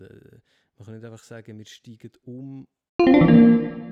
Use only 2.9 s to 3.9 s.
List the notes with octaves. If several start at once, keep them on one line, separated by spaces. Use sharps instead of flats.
F4
C4
D4
E3
A#3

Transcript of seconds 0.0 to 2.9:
Äh, man kann nicht einfach sagen, wir steigen um